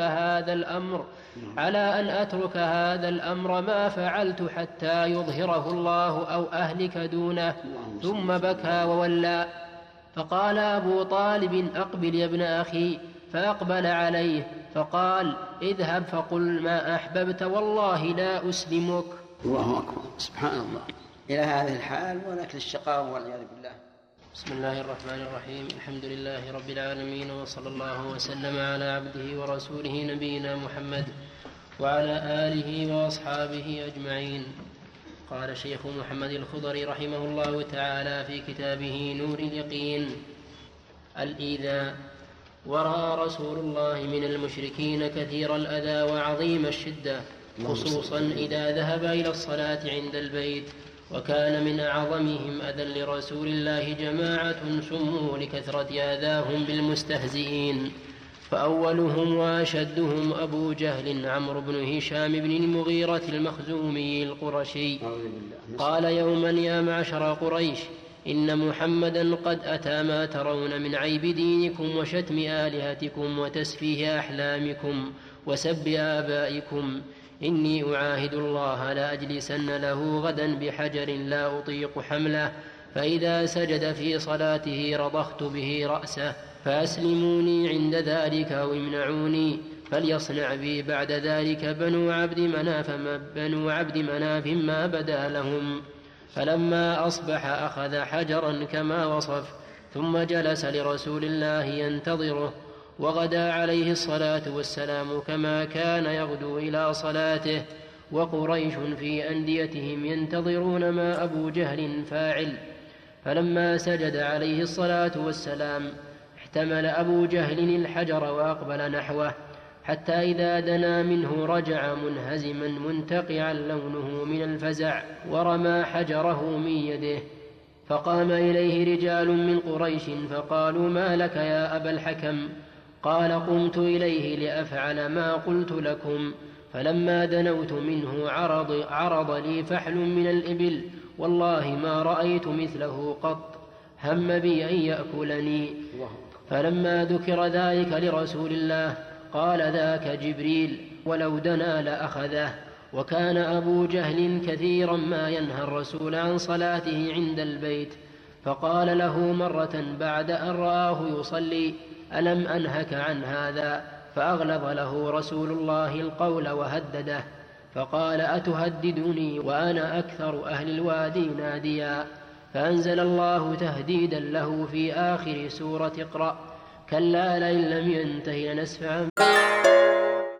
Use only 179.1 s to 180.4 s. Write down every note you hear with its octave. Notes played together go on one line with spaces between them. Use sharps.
A#2 G#3 G5 F6
D#6 A6
F4 C#5 E5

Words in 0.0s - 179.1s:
هذا الأمر على أن أترك هذا الأمر ما فعلت حتى يظهره الله أو أهلك دونه ثم بكى وولى. فقال أبو طالب أقبل يا ابن أخي. فأقبل عليه فقال اذهب فقل ما أحببت والله لا أسلمك. الله أكبر. سبحان الله. إلى هذه الحال ولكن الشقاء والعياذ بالله. بسم الله الرحمن الرحيم. الحمد لله رب العالمين وصلى الله وسلم على عبده ورسوله نبينا محمد وعلى آله وأصحابه أجمعين. قال شيخ محمد الخضري رحمه الله تعالى في كتابه نور اليقين الإيذاء. ورأى رسول الله من المشركين كثير الأذى وعظيم الشدة. خصوصا إذا ذهب إلى الصلاة عند البيت وكان من أعظمهم أذى لرسول الله جماعة سموا لكثرة آذاهم بالمستهزئين. فأولهم وأشدهم أبو جهل عمرو بن هشام بن المغيرة المخزومي القرشي. قال يوما يا معشر قريش إن محمدا قد أتى ما ترون من عيب دينكم وشتم آلهتكم وتسفيه أحلامكم وسب آبائكم. إني أعاهد الله لأجلسن له غدا بحجر لا أطيق حمله فإذا سجد في صلاته رضخت به رأسه فأسلموني عند ذلك أو امنعوني فليصنع بي بعد ذلك بنو عبد مناف ما بنو عبد مناف ما بدا لهم. فلما أصبح أخذ حجرا كما وصف ثم جلس لرسول الله ينتظره وغدا عليه الصلاة والسلام كما كان يغدو إلى صلاته وقريش في أنديتهم ينتظرون ما أبو جهل فاعل. فلما سجد عليه الصلاة والسلام احتمل أبو جهل الحجر وأقبل نحوه حتى إذا دنا منه رجع منهزما منتقعا لونه من الفزع ورمى حجره من يده. فقام إليه رجال من قريش فقالوا ما لك يا أبا الحكم؟ قال قمت إليه لأفعل ما قلت لكم فلما دنوت منه عرض, عرض لي فحل من الإبل والله ما رأيت مثله قط هم بي أن يأكلني. فلما ذكر ذلك لرسول الله قال ذاك جبريل ولو دنا لأخذه. وكان أبو جهل كثيرا ما ينهى الرسول عن صلاته عند البيت فقال له مرة بعد أن رآه يصلي ألم أنهك عن هذا؟ فأغلظ له رسول الله القول وهدده فقال أتهددني وأنا أكثر أهل الوادي ناديا؟ فأنزل الله تهديدا له في آخر سورة اقرأ كلا لئن لم ينته لنسفعا